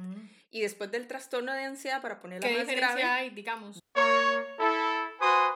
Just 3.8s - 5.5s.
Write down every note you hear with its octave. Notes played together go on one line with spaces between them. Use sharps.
A#3 C#5
E4 A4
F#4 B4 C5 G#5 C6 D#6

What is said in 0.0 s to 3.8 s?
Mm. Y después del trastorno de ansiedad, para ponerla ¿Qué más grave, hay, digamos?